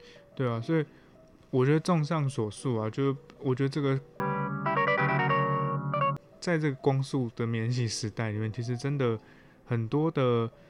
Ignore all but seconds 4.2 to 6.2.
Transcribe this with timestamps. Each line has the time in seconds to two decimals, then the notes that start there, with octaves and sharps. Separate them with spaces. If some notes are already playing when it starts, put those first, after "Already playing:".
Already playing: D2 C#3 G3 C#4 G4 B4
4.66 E4 G4
4.76 A#4 C#5
4.87 B4 D5
4.98 D2 C#3 F#3 G4 B4
5.09 E4 G4
5.19 F#4 A#4
5.29 A#4 C#5
5.94 D5
6.01 C#5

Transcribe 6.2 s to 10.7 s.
在这个光速的免洗时代里面，其实真的很多的